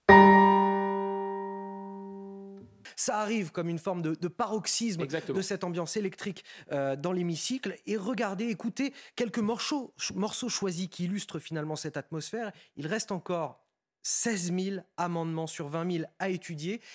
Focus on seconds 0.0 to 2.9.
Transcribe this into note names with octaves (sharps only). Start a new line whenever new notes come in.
G3 A#5 A#6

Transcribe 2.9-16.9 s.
Ça arrive comme une forme de, paroxysme de cette ambiance électrique euh, dans l'hémicycle. Et regardez, écoutez quelques morceaux, morceaux choisis qui illustrent finalement cette atmosphère. Il reste encore 16 000 amendements sur 20 000 à étudier.